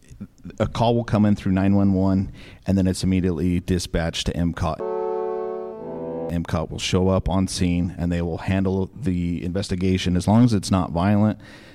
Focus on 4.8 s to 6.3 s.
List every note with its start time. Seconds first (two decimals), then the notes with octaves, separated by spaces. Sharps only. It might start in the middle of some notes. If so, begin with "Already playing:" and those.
Already playing: F#3 A3
5.71 E2 C3 E3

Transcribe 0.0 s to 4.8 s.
a call will come in through 911 and then it's immediately dispatched to MCOT.